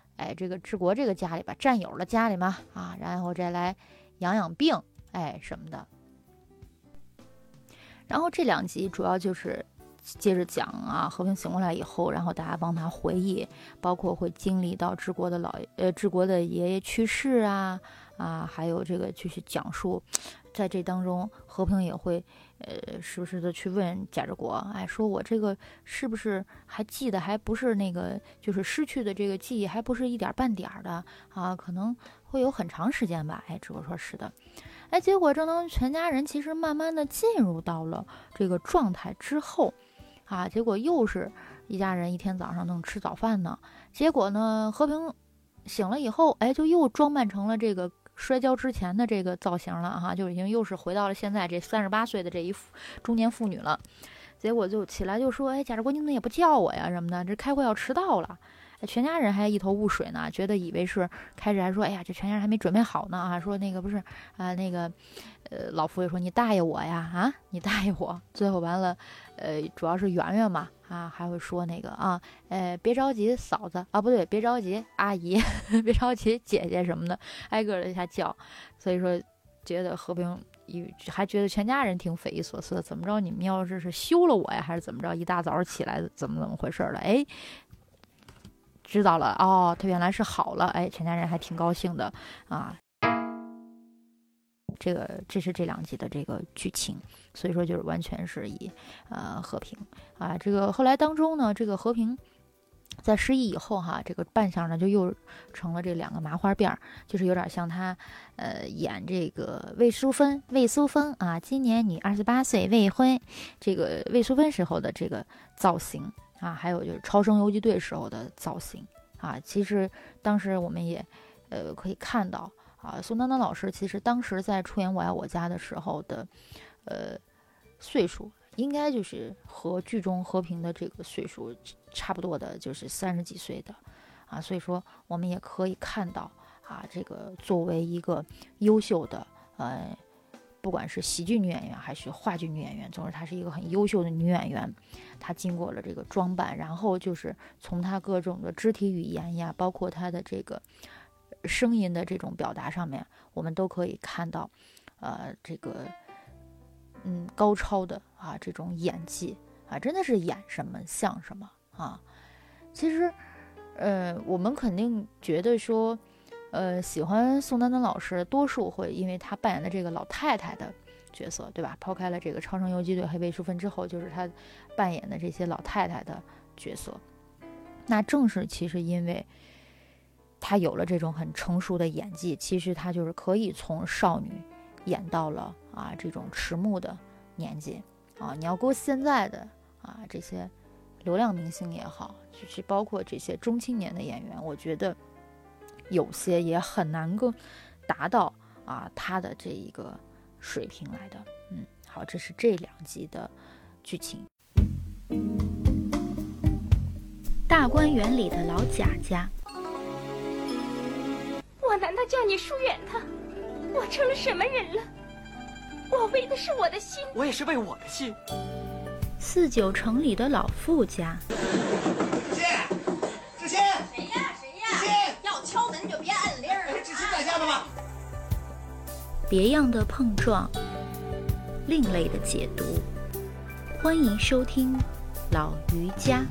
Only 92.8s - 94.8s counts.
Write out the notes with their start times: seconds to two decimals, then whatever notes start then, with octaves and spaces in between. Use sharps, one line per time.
93.03 A#3 E4 G#4